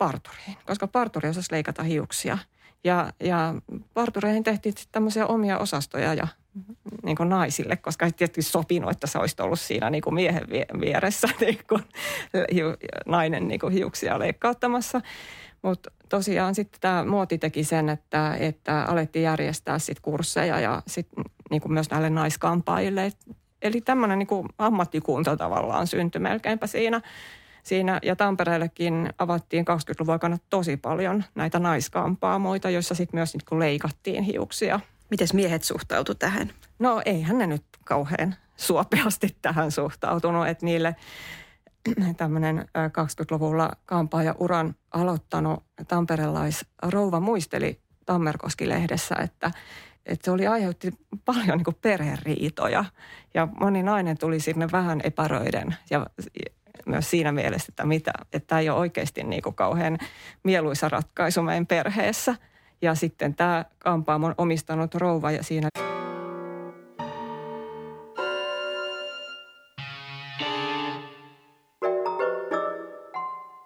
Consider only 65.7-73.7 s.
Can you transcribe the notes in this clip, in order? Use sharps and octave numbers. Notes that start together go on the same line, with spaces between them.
F3 G3 B3 C#4
D#2 A4 D5 A#5
F#4 C5 D5 B5 F6
C#3
D3 G#4 D5 A5
F#4 A#4 D5 E5 G5
G#4 A#5 D#6
G4 B4 C5 D#5 C#6
E4 G#4 D5 D#5 D6 E6
F#5 C6